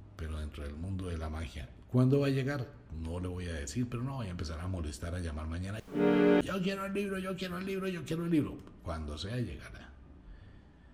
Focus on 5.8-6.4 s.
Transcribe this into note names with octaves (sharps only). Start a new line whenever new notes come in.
D3 F#3 A#3 D4 G#4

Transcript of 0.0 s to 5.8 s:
pero dentro del mundo de la magia. ¿Cuándo va a llegar? No le voy a decir, pero no voy a empezar a molestar, a llamar mañana.